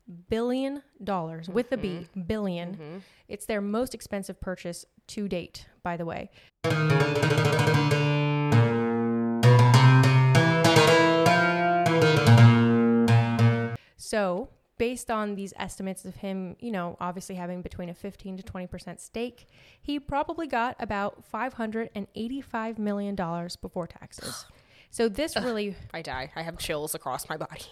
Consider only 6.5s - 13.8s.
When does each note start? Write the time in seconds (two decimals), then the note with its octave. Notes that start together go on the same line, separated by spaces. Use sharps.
6.64 E3
6.70 D#3
6.90 C#3
7.00 D3
7.15 D3
7.23 D#3
7.30 D3
7.38 D#3
7.45 D3
7.53 D#3
7.59 D3
7.67 D#3
7.74 D3
7.91 D3
8.52 A#2
9.43 B2
9.59 B2
9.74 C3
10.03 C3
10.35 E3
10.64 E3
10.76 D#3
10.87 E3
11.26 F3
11.86 E3
12.02 D#3
12.16 D3
12.27 A#2
12.38 A#2
13.08 A#2
13.39 A#2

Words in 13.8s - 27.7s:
So based on these estimates of him you know obviously having between a 15 to 20% stake he probably got about 585 million dollars before taxes so this really I die. I have chills across my body.